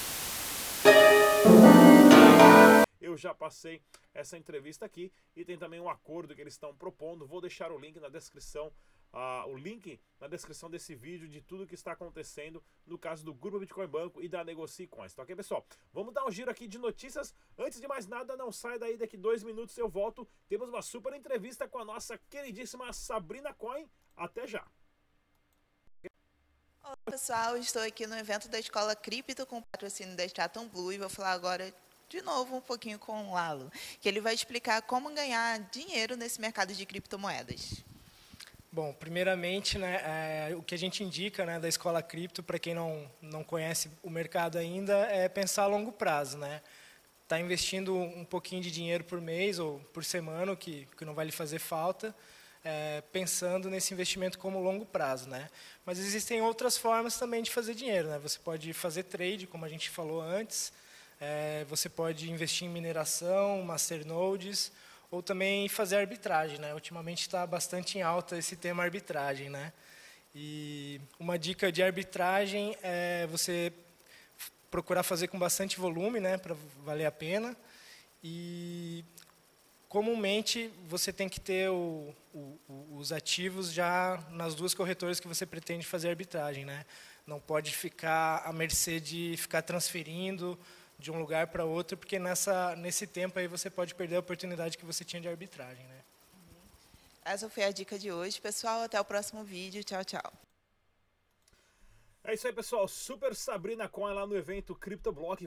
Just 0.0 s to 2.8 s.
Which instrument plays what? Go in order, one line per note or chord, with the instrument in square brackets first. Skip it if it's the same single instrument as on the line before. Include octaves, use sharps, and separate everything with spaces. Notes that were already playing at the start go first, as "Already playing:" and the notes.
[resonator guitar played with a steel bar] G#4 D5 D#5
[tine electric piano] F3 F#3 A3
[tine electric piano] B3 C4 D4 [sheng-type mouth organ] D#4 G4 F#6
[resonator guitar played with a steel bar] A2 F3 A3 [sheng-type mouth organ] A#4
[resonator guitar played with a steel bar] A3 [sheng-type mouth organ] D4 B4 G5 [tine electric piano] A#5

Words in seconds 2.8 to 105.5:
eu já passei essa entrevista aqui e tem também um acordo que eles estão propondo. Vou deixar o link na descrição o link na descrição desse vídeo de tudo que está acontecendo no caso do Grupo Bitcoin Banco e da Negocie Coins, tá ok, pessoal? Vamos dar um giro aqui de notícias. Antes de mais nada, não sai daí, daqui dois minutos eu volto. Temos uma super entrevista com a nossa queridíssima Sabrina Coin. Até já! Olá pessoal, estou aqui no evento da Escola Cripto com patrocínio da Stratum Blue e vou falar agora de novo um pouquinho com o Lalo, que ele vai explicar como ganhar dinheiro nesse mercado de criptomoedas. Bom, primeiramente, né, é, o que a gente indica né, da escola cripto, para quem não, não conhece o mercado ainda, é pensar a longo prazo. Né? Tá investindo um pouquinho de dinheiro por mês ou por semana, que, que não vai lhe fazer falta, é, pensando nesse investimento como longo prazo. Né? Mas existem outras formas também de fazer dinheiro. Né? Você pode fazer trade, como a gente falou antes, é, você pode investir em mineração, masternodes, ou também fazer arbitragem, né? Ultimamente está bastante em alta esse tema arbitragem, né? E uma dica de arbitragem é você procurar fazer com bastante volume, né, para valer a pena. E comumente você tem que ter o, o, os ativos já nas duas corretoras que você pretende fazer arbitragem, né? Não pode ficar à mercê de ficar transferindo de um lugar para outro, porque nessa, nesse tempo aí você pode perder a oportunidade que você tinha de arbitragem. Né? Essa foi a dica de hoje, pessoal. Até o próximo vídeo. Tchau, tchau. É isso aí, pessoal. Super Sabrina Coin lá no evento CryptoBlock.